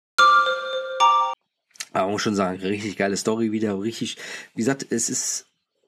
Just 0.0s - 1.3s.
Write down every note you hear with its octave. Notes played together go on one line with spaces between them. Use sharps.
C5 D6 F6
C5
C5
G5 A#5 D6